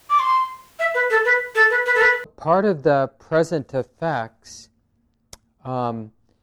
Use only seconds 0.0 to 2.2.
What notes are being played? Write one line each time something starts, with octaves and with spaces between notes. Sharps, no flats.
D6
C6
E5
B4
A4
B4
A4
B4
B4
A4
B4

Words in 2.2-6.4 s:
part of the present effects um,